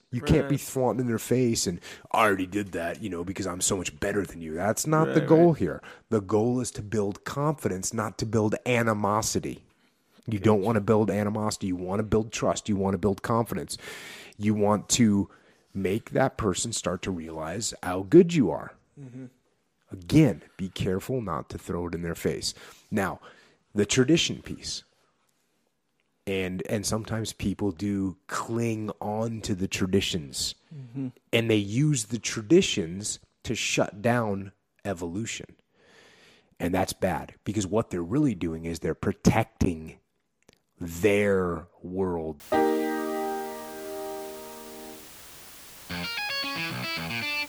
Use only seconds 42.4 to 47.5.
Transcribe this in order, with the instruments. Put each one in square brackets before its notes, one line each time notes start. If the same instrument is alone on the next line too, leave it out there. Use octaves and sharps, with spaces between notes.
[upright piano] A#3 D#4 G4 D#5
[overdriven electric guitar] F2
A#4
G#5
C#5
C#4
E3
B1
E4
E2
A#2
D4